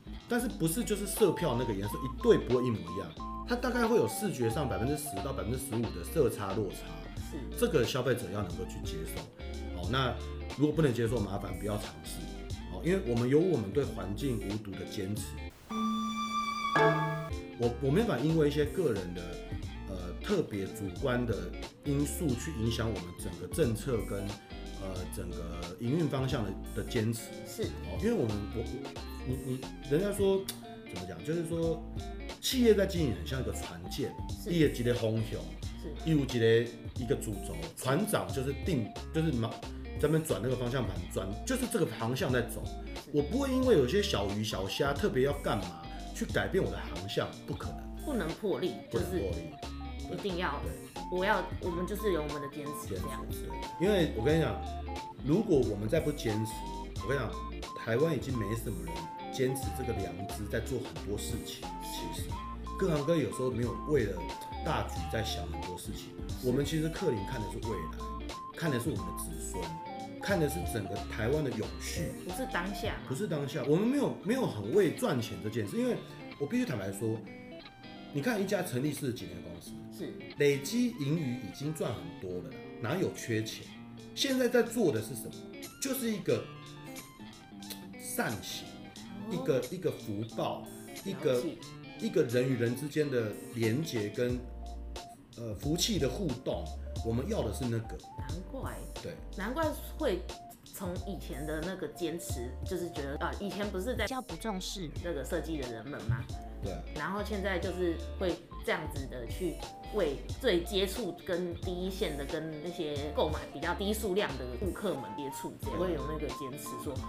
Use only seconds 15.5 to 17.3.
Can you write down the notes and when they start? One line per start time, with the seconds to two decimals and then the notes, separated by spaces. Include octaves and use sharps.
15.71 A3 D6
16.76 D#3 E4 A4 E5 G#6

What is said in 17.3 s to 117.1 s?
我我没法因为一些个人的呃特别主观的因素去影响我们整个政策跟呃整个营运方向的的坚持。是哦，因为我们我你你人家说怎么讲，就是说企业在经营很像一个船舰，一个级的风向，是，一无级的一个主轴，船长就是定就是嘛。在那边转那个方向盘，转就是这个航向在走。我不会因为有些小鱼小虾特别要干嘛去改变我的航向，不可能。不能破例，就是一定要。对，我要我们就是有我们的坚持这样子。因为我跟你讲，如果我们再不坚持，我跟你讲，台湾已经没什么人坚持这个良知在做很多事情。其实，各行各业有时候没有为了大局在想很多事情。我们其实克林看的是未来，看的是我们的子孙，看的是整个台湾的永续，不是当下，不是当下。我们没有没有很为赚钱这件事，因为我必须坦白说，你看一家成立四十几年的公司，是累积盈余已经赚很多了，哪有缺钱？现在在做的是什么？就是一个善行，哦、一个一个福报，一个一个人与人之间的连接跟呃福气的互动。我们要的是那个。难怪。对。难怪会从以前的那个坚持，就是觉得啊，以前不是在比较不重视那个设计的人们吗？对。然后现在就是会这样子的去。为最接触跟第一线的跟那些购买比较低数量的顾客们接触，才会有那个坚持说，